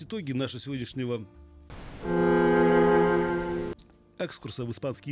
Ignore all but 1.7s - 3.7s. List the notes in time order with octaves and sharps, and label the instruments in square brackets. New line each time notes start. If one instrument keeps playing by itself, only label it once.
[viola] F3 [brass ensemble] B3 G#4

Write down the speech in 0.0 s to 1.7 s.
итоги нашего сегодняшнего